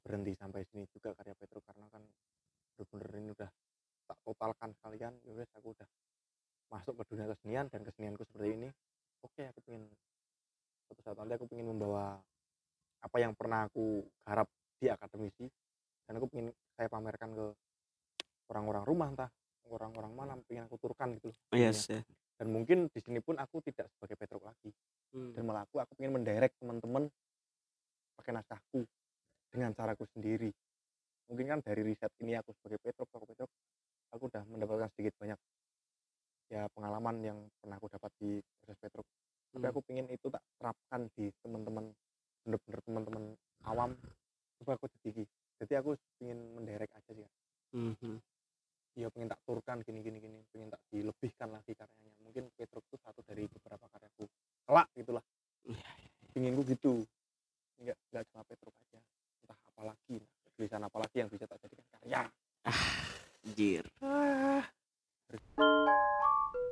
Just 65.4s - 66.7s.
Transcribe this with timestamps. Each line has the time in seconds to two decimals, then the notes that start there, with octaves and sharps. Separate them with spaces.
65.58 D4 A4 D#5 C6 F6 G7
65.86 D5 G#5 C6 G#6
66.20 A5 C#6 D6
66.54 B4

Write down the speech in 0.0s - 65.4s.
berhenti sampai sini juga karya Petruk karena kan bener-bener ini udah tak totalkan sekalian ya wes aku udah masuk ke dunia kesenian dan kesenianku seperti ini oke aku pengen suatu saat nanti aku pengen membawa apa yang pernah aku garap di akademisi dan aku pengen saya pamerkan ke orang-orang rumah entah orang-orang mana pengen aku turkan gitu loh Yes, ya. dan mungkin di sini pun aku tidak sebagai Petruk lagi. Dan malah aku aku pengen mendirect teman-teman pakai naskahku dengan caraku sendiri. Mungkin kan dari riset ini aku sebagai Petruk aku Petruk aku udah mendapatkan sedikit banyak ya pengalaman yang pernah aku dapat di proses Petruk. Tapi Hmm. aku pengen itu tak terapkan di teman-teman bener-bener teman-teman awam. Coba aku jadi jadi aku pengen mendirect aja sih Kak. Ya pengen tak turkan gini gini gini pengen tak dilebihkan lagi karyanya mungkin Petruk itu satu dari beberapa karyaku kelak gitulah Iya, pinginku gitu nggak nggak cuma Petruk aja entah apalagi tulisan apalagi yang bisa tak jadikan karya. Terus